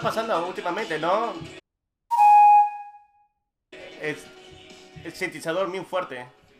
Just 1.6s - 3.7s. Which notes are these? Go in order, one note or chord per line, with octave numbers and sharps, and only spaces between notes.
A#5
G#5